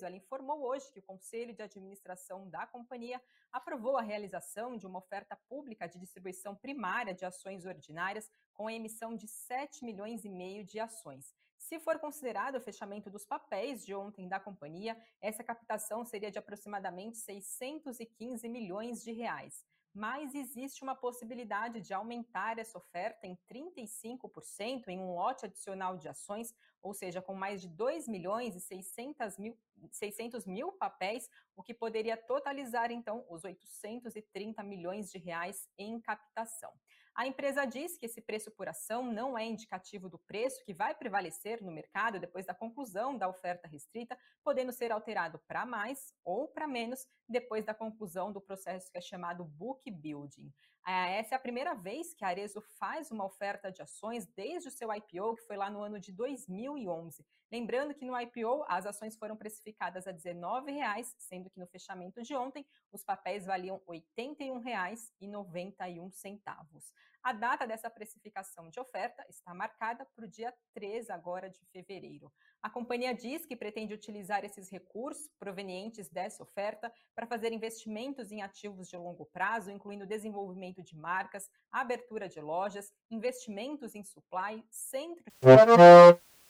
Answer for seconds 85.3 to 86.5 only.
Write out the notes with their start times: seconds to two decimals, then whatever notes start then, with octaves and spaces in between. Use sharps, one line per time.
85.45 C3
85.55 A3
85.66 A#3
85.76 F3